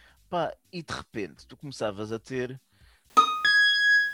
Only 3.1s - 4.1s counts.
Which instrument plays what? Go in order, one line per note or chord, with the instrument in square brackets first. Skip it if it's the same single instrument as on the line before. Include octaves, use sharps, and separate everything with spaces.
[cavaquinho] D#6
[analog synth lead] G#6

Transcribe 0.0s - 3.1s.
pá, e de repente tu começavas a ter,